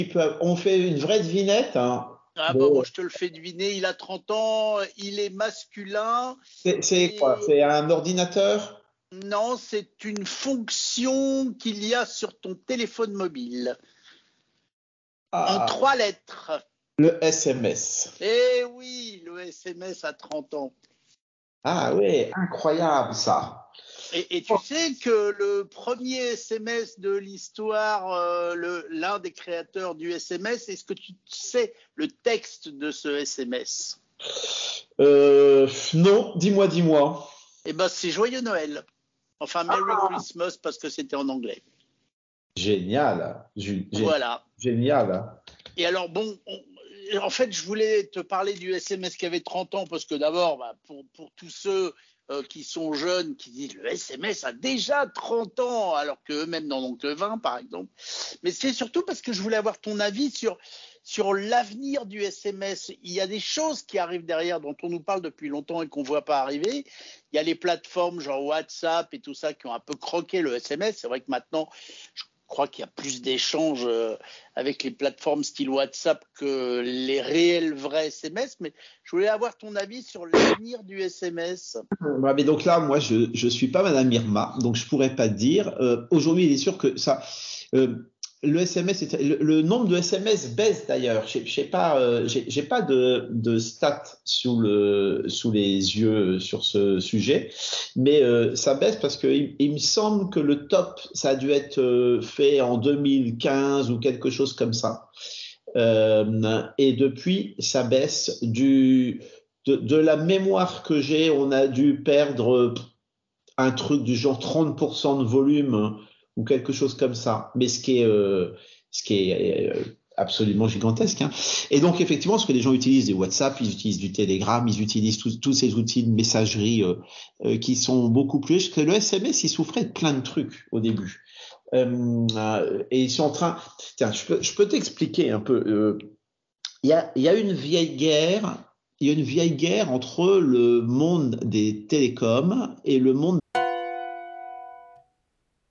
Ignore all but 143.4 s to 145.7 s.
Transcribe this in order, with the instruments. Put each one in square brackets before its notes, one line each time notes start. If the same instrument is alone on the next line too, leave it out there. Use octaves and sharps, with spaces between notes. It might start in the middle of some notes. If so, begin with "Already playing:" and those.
[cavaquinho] F4 [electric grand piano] B4 F#5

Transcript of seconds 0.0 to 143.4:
peut... On fait une vraie devinette. Hein? Ah bon. bah je te le fais deviner, il a 30 ans, il est masculin. C'est et... quoi C'est un ordinateur? Non, c'est une fonction qu'il y a sur ton téléphone mobile. Ah. En trois lettres. Le SMS. Eh oui, le SMS à 30 ans. Ah oui, incroyable ça. Et, et, tu sais que le premier SMS de l'histoire, euh, l'un des créateurs du SMS, est-ce que tu sais le texte de ce SMS euh, Non, dis-moi, dis-moi. Eh ben, c'est Joyeux Noël. Enfin, Merry ah. Christmas parce que c'était en anglais. Génial. G voilà. Génial. Et alors, bon, on, en fait, je voulais te parler du SMS qui avait 30 ans parce que d'abord, bah, pour, pour tous ceux euh, qui sont jeunes, qui disent le SMS a déjà 30 ans, alors qu'eux-mêmes n'en ont que 20, par exemple. Mais c'est surtout parce que je voulais avoir ton avis sur, sur l'avenir du SMS. Il y a des choses qui arrivent derrière, dont on nous parle depuis longtemps et qu'on ne voit pas arriver. Il y a les plateformes genre WhatsApp et tout ça qui ont un peu croqué le SMS. C'est vrai que maintenant, je crois qu'il y a plus d'échanges euh, avec les plateformes style WhatsApp que les réels vrais SMS, mais je voulais avoir ton avis sur l'avenir du SMS. Ouais, mais donc là, moi, je je suis pas Madame Irma, donc je pourrais pas dire. Euh, Aujourd'hui, il est sûr que ça. Euh, le SMS, le, nombre de SMS baisse d'ailleurs. Je sais pas, euh, j'ai pas de, de stats sous le sous les yeux sur ce sujet, mais euh, ça baisse parce que il, me semble que le top, ça a dû être euh, fait en 2015 ou quelque chose comme ça. Et depuis, ça baisse du de la mémoire que j'ai, on a dû perdre un truc du genre 30% de volume ou quelque chose comme ça. Mais ce qui est, euh, ce qui est euh, absolument gigantesque. Hein. Et donc effectivement, ce que les gens utilisent des WhatsApp, ils utilisent du Telegram, ils utilisent tous ces outils de messagerie euh, euh, qui sont beaucoup plus riches que le SMS. Il souffrait de plein de trucs au début. Euh, et ils sont en train. Tiens, je peux, je peux t'expliquer un peu. Il y a, y a une vieille guerre il y a une vieille guerre entre le monde des télécoms et le monde